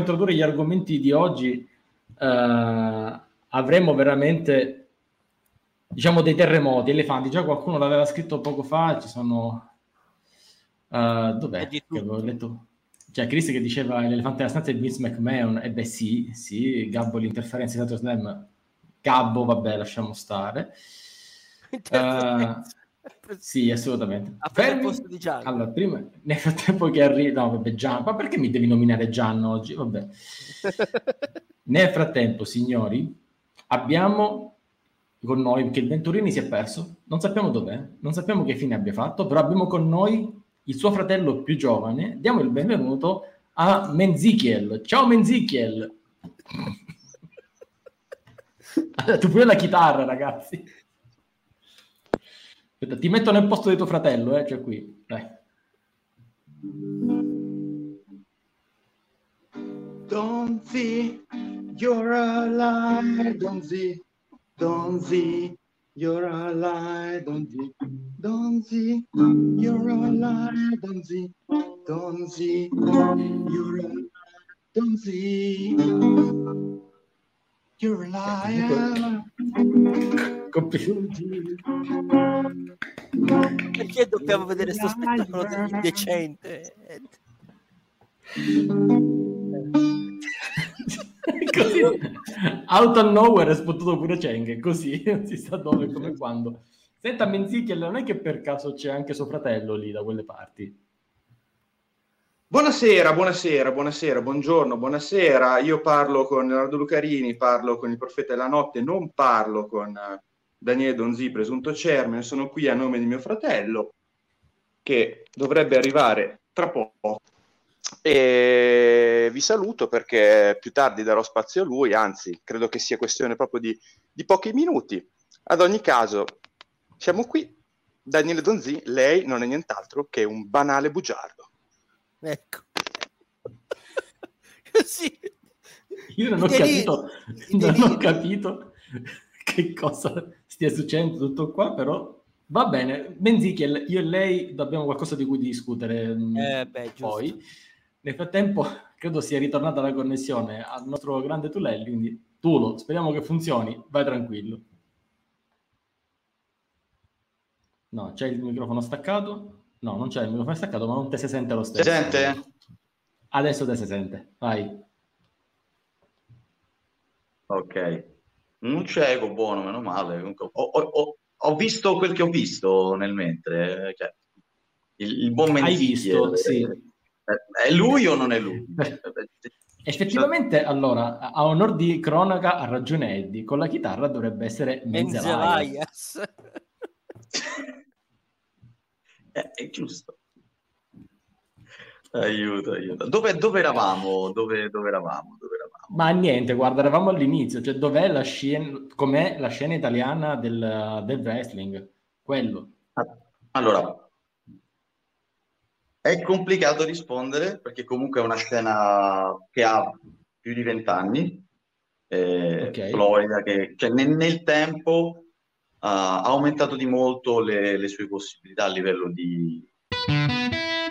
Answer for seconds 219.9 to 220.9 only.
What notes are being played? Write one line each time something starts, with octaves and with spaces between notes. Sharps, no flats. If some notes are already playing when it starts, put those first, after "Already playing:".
B4
D3
B3
E4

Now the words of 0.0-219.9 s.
introdurre gli argomenti di oggi. Uh, avremo veramente diciamo dei terremoti, elefanti. Già qualcuno l'aveva scritto poco fa. Ci sono. Uh, dov'è? Che avevo letto? Cioè, Chris che diceva l'elefante della stanza è Vince McMahon, e beh sì, sì, Gabbo l'interferenza di Sato Slam, Gabbo, vabbè, lasciamo stare. Uh, sì, assolutamente. A Fermi... posto di Gianno. Allora, prima, nel frattempo che arriva... No, vabbè, Gianno, ma perché mi devi nominare Gianno oggi? Vabbè. nel frattempo, signori, abbiamo con noi, che il Venturini si è perso, non sappiamo dov'è, non sappiamo che fine abbia fatto, però abbiamo con noi il suo fratello più giovane, diamo il benvenuto a Menzichiel. Ciao Menzichiel! tu pure la chitarra, ragazzi. Aspetta, ti metto nel posto di tuo fratello, eh, cioè qui. Dai. Donzi, you're alive, Donzi, Donzi, you're alive, Donzi, Donzi, you're alive, Donzi, Donzi, you're alive, Donzi, you're alive. Perché dobbiamo vedere sto spettacolo indecente? così out of nowhere è sputtato pure Cheng così non si sa dove come quando senta Menzichiel non è che per caso c'è anche suo fratello lì da quelle parti Buonasera, buonasera, buonasera, buongiorno, buonasera. Io parlo con Leonardo Lucarini, parlo con il Profeta della Notte, non parlo con eh, Daniele Donzi, presunto Cermine. Sono qui a nome di mio fratello, che dovrebbe arrivare tra poco. E vi saluto perché più tardi darò spazio a lui, anzi, credo che sia questione proprio di, di pochi minuti. Ad ogni caso, siamo qui. Daniele Donzi, lei non è nient'altro che un banale bugiardo. Ecco. Così. io non ho capito non ho capito che cosa stia succedendo tutto qua però va bene Menzichiel io e lei abbiamo qualcosa di cui discutere mm, Eh, beh, giusto. Nel frattempo credo sia ritornata la connessione al nostro grande Tulelli quindi Tulo speriamo che funzioni vai tranquillo no c'è il microfono staccato no non c'è il microfono staccato ma non te si sente lo Si stesso sente? adesso te si sente vai Ok. Un cieco, buono, meno male. Ho, ho- ho- visto quel che ho visto nel mentre. eh, cioè, il, il buon Hai Menzichiel, visto, sì. È lui o non è lui? Effettivamente, allora, a onor di cronaca ha ragione Eddie, con la chitarra dovrebbe essere Menzelaia. Menzelaias. Eh, è giusto. Aiuto, aiuto. Dove, dove eravamo? Dove, dove eravamo? Dove eravamo? Ma niente, guarda, eravamo all'inizio, cioè dov'è la scena, com'è la scena italiana del, del wrestling? Quello. Ah, Allora, è complicato rispondere perché comunque è una scena che ha più di vent'anni, eh, Ok. florida, che cioè, nel, nel tempo ah, ha aumentato di molto le, le sue possibilità a livello di,